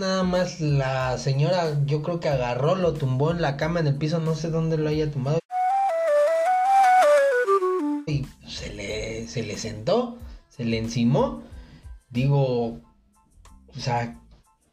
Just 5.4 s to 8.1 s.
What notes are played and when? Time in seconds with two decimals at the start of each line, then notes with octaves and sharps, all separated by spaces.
5.51 F#5
5.70 G5
5.89 E5
6.08 D5
6.27 E5
6.46 F#5
6.66 G5
6.84 F#5
7.03 D5
7.17 C#5
7.32 B4
7.46 G4
7.60 F#4
7.80 D4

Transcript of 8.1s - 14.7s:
y se le se le sentó, se le encimó. Digo, o sea,